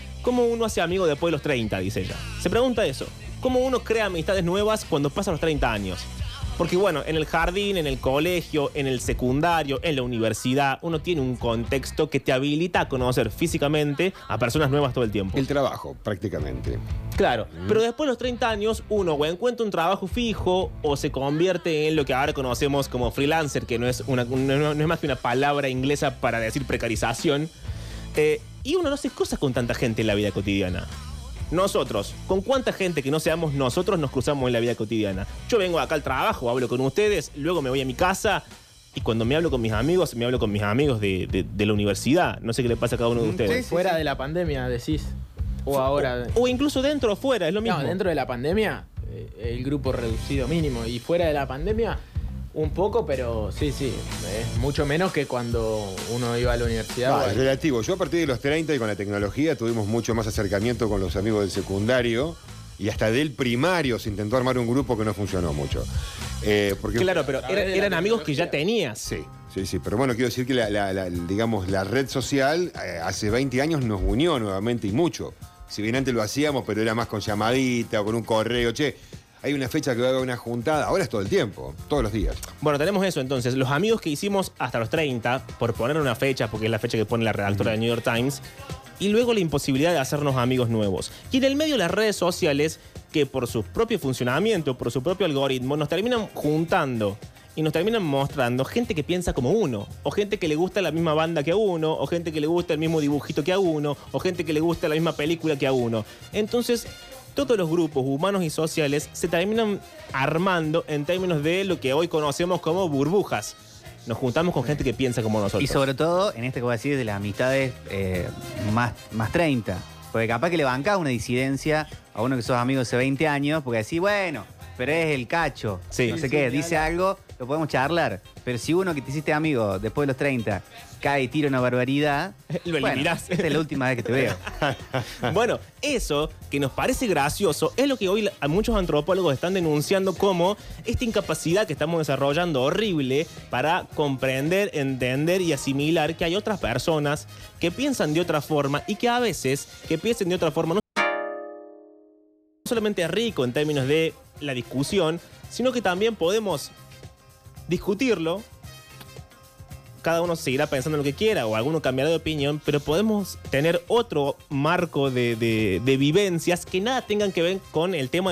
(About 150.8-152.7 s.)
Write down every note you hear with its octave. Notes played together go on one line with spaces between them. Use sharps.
D#4 F4 G#4 C#5 D5